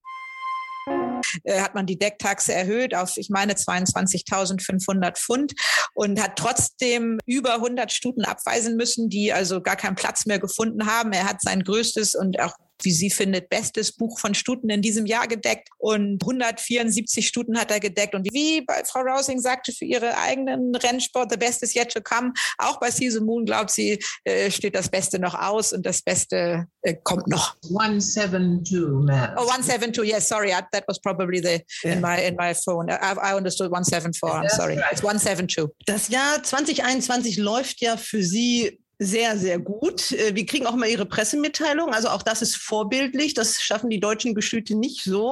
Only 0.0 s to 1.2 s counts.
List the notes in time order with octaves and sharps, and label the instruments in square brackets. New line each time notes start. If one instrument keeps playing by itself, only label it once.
[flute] C6
[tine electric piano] C#4 F4
B3